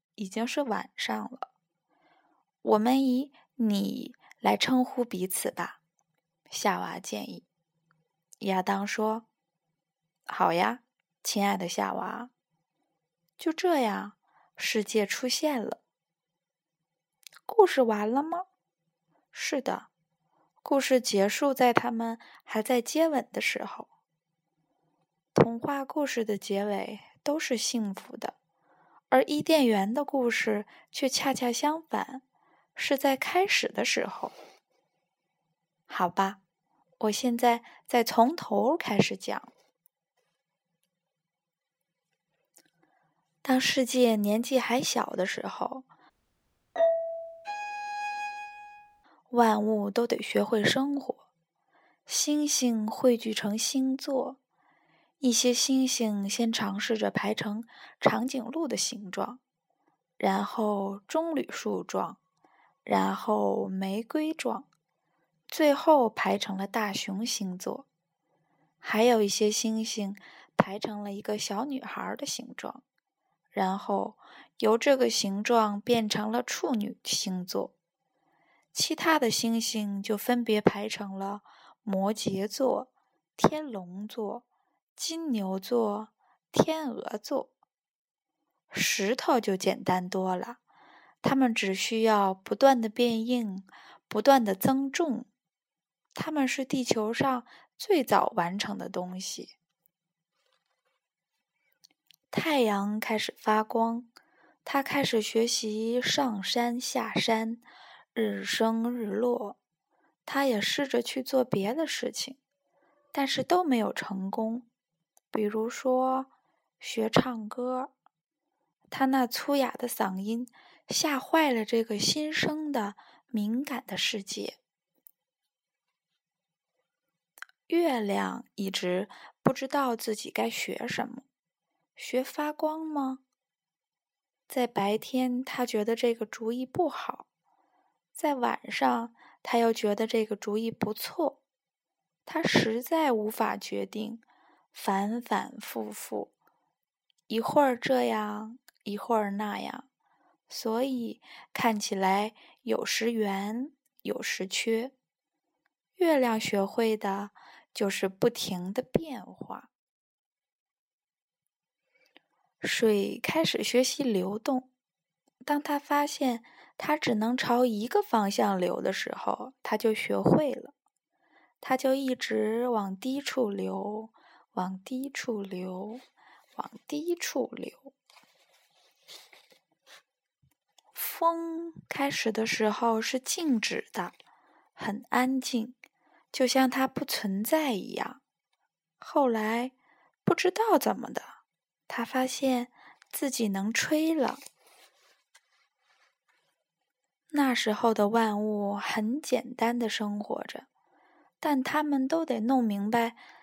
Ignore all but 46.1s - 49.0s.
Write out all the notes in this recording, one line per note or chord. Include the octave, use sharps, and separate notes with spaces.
E5 F5
G#5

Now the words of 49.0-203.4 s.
万物都得学会生活。星星汇聚成星座，一些星星先尝试着排成长颈鹿的形状。然后棕榈树状，然后玫瑰状，最后排成了大熊星座。还有一些星星排成了一个小女孩的形状，然后由这个形状变成了处女星座。其他的星星就分别排成了摩羯座、天龙座、金牛座、天鹅座。石头就简单多了，它们只需要不断的变硬，不断的增重。它们是地球上最早完成的东西。太阳开始发光，它开始学习上山下山，日升日落。他也试着去做别的事情，但是都没有成功。比如说，学唱歌。他那粗哑的嗓音吓坏了这个新生的敏感的世界。月亮一直不知道自己该学什么，学发光吗？在白天，他觉得这个主意不好；在晚上，他又觉得这个主意不错。他实在无法决定，反反复复。一会儿这样，一会儿那样，所以看起来有时圆，有时缺。月亮学会的就是不停的变化。水开始学习流动，当他发现它只能朝一个方向流的时候，他就学会了，他就一直往低处流，往低处流，往低处流。风开始的时候是静止的，很安静，就像它不存在一样。后来不知道怎么的。他发现自己能吹了。那时候的万物很简单的生活着，但他们都得弄明白